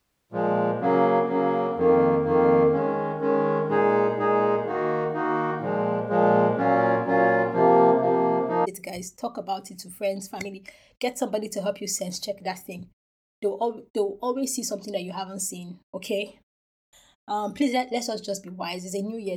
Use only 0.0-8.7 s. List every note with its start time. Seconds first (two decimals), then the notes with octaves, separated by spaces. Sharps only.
0.32 A#2 F3 G#3
0.80 C#3 F#3 A#3
1.29 C#3 F#3 A#3
1.76 F2 D#3 A#3
2.24 F2 D#3 A#3
2.73 D#3 G#3 C#4
3.20 D#3 G#3 C#4
3.69 A#2 G#3 D#4 G#4
4.17 A#2 G#3 D#4 G#4
4.65 D#3 A#3 D#4 F#4
5.13 D#3 A#3 D#4 F#4
5.61 A#2 F3 G#3
6.09 A#2 F3 G#3
6.56 A#2 F#3 C#4 F4
7.05 A#2 F#3 C#4 F4
7.53 C3 F3 A#3
8.01 C3 F3 A#3
8.48 F3 A#3 D#4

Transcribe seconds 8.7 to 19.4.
it, guys. Talk about it to friends, family. Get somebody to help you sense check that thing they'll, they'll always see something that you haven't seen. Okay. Um, please let, let us just be wise. It's a new year,